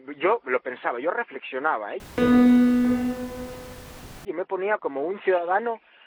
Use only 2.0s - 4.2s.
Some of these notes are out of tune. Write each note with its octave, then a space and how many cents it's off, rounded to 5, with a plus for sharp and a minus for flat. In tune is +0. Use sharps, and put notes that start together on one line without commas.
B3 -5
B3 +30